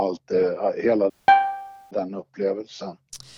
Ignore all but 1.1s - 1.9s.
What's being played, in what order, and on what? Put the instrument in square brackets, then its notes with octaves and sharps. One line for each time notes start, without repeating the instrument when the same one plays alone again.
[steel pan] G5